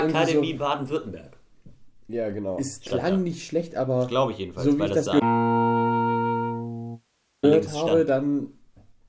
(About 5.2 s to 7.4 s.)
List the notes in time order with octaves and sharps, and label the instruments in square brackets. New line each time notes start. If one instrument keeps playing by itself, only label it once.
[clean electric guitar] A#2 [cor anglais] A#4